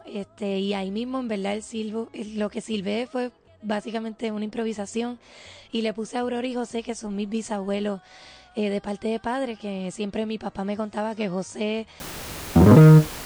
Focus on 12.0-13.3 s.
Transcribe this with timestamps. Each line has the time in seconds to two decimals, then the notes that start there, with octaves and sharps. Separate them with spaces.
12.56 E2
12.61 F#2
12.66 G#2
12.71 B2
12.76 D#3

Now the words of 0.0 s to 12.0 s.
Este, y ahí mismo, en verdad, el silbo, lo que silbé fue básicamente una improvisación. Y le puse a Aurora y José, que son mis bisabuelos eh, de parte de padre, que siempre mi papá me contaba que José